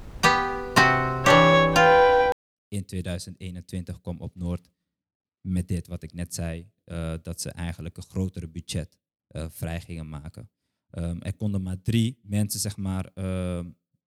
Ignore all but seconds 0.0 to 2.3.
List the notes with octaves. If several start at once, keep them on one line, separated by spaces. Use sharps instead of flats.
B3 G4 G5
C3 C4 F#4
E3 D4 G4 C#5
F4 B4 G5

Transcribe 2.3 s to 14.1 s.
In 2021 kwam Op Noord met dit wat ik net zei. Uh, dat ze eigenlijk een grotere budget uh, vrij gingen maken. Um, er konden maar drie mensen, zeg maar, uh,